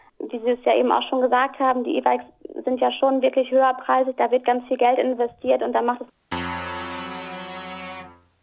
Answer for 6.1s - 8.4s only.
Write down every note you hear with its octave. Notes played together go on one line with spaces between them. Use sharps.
F2 F#3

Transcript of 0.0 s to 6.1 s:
Wie Sie es ja eben auch schon gesagt haben, die E-Bikes sind ja schon wirklich höherpreisig, da wird ganz viel Geld investiert und da macht es